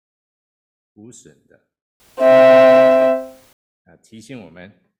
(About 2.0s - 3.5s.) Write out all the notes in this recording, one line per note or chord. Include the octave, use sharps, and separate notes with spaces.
C4 E5